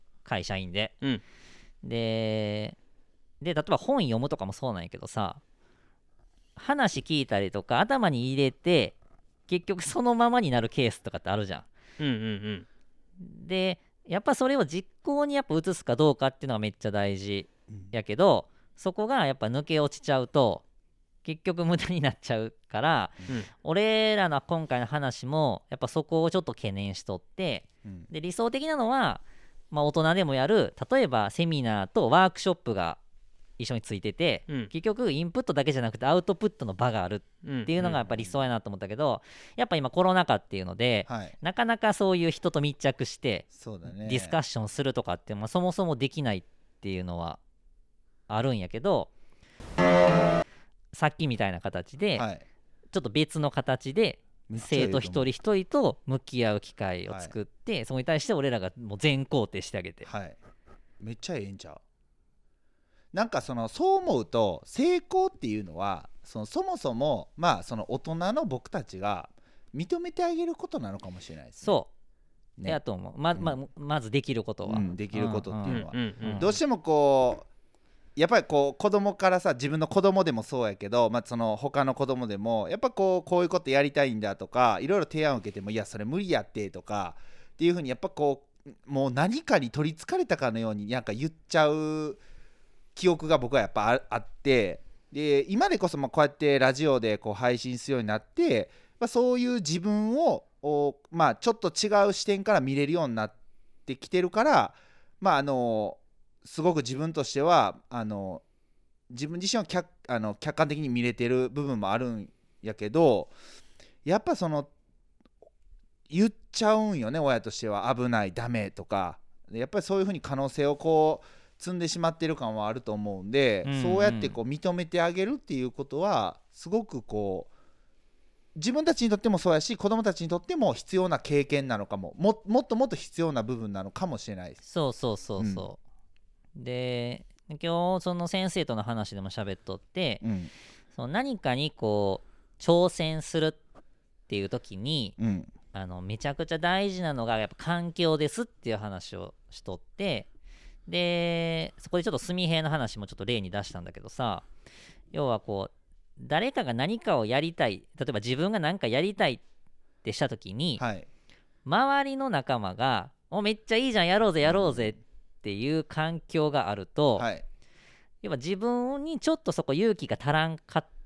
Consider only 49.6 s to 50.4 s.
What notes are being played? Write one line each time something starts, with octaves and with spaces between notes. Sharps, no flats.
F2
E2